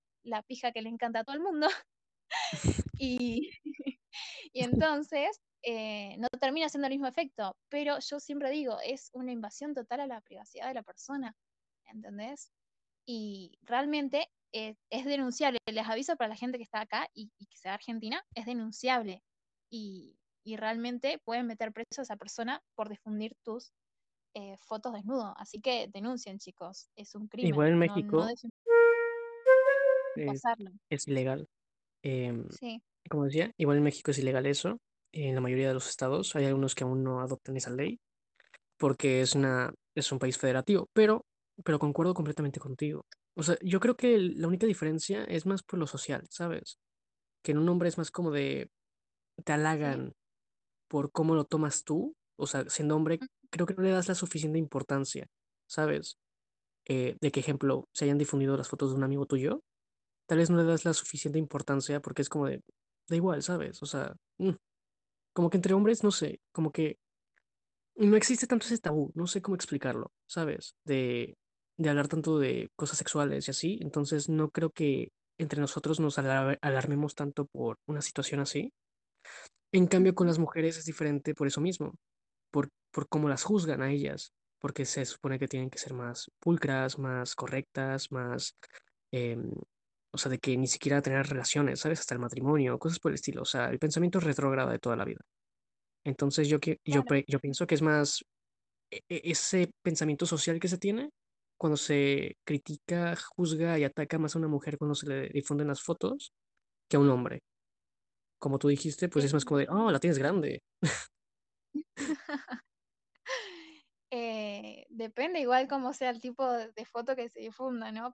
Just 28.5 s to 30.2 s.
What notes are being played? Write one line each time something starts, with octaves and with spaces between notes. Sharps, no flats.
A#4
C5
C#5
C5